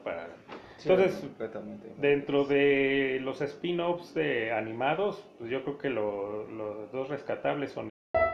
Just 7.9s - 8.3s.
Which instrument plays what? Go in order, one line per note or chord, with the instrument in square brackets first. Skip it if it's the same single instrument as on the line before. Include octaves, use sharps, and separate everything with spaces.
[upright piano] E5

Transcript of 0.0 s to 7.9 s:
Para, entonces, completamente. dentro de los spin-offs de animados, pues yo creo que lo- los dos rescatables son